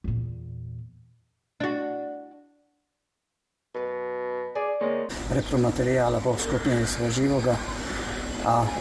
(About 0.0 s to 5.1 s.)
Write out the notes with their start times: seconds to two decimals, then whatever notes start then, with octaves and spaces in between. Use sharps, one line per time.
0.04 E2 A#2
1.60 D4 F#4
3.74 F#2 B2 B4
4.55 G#4 D5
4.81 G#3 A#3 C#5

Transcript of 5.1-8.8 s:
repromaterijala, poskupljenje sve živoga, a,